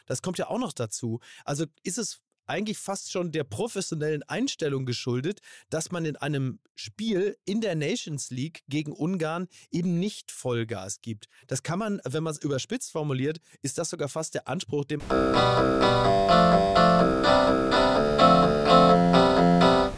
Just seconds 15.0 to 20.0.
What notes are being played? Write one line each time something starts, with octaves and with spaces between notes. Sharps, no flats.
C2
B2 G3 B3
C2
B2 G3 B3
G2
F3 A3 D4
G2
F3 A3 D4
C2
C3 G3 B3 D4
C2
C3 G3 B3 D4
D2
D3 F3 A3 C4
D2
D3 F3 A3 C4
F2
C3 G3 B3
F2
C3 G3 B3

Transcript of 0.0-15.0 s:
Das kommt ja auch noch dazu. Also ist es eigentlich fast schon der professionellen Einstellung geschuldet, dass man in einem Spiel in der Nations League gegen Ungarn eben nicht Vollgas gibt. Das kann man, wenn man es überspitzt formuliert, ist das sogar fast der Anspruch, den